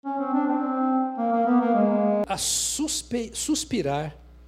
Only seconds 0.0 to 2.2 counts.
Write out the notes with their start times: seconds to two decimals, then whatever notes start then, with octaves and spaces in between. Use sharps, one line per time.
0.05 C#4
0.19 C4
0.33 D4
0.47 C4
1.18 A#3
1.32 A#3
1.46 B3
1.60 A#3
1.74 G#3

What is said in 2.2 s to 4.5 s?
a suspirar